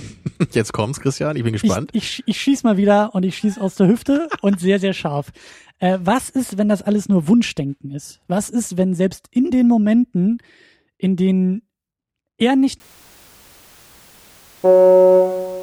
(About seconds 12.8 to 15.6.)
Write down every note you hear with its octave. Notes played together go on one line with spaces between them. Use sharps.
F#3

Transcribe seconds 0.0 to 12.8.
jetzt kommt's, Christian, ich bin gespannt. Ich, ich, ich schieß mal wieder und ich schieß aus der Hüfte und sehr, sehr scharf. Äh, was ist, wenn das alles nur Wunschdenken ist? Was ist, wenn selbst in den Momenten, in denen er nicht